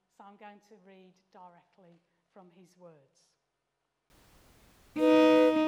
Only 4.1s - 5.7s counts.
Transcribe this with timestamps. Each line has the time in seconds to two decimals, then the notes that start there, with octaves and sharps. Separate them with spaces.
5.00 D#4 B4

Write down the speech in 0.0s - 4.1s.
so I'm going to read directly from his words.